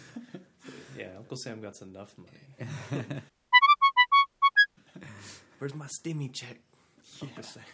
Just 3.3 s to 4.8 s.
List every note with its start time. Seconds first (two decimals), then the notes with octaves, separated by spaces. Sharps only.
3.53 B5
3.62 C#6
3.68 D6
3.82 C#6
3.97 B5
4.12 C#6
4.42 C#6
4.57 G#6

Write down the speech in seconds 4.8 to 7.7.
Where's my stimmy check? Uncle Sam.